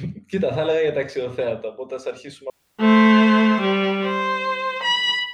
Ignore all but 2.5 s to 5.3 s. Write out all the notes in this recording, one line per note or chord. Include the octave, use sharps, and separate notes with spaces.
A3 C5
G3
C5
B5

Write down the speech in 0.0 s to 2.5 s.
Κοίτα, θα έλεγα για τα αξιοθέατα, οπότε ας αρχίσουμε